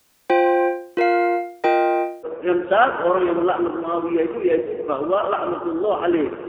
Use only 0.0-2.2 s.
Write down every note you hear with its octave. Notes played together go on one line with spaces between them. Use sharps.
F4 C5 G5
F4 A#4 F5
F4 A#4 D#5 G5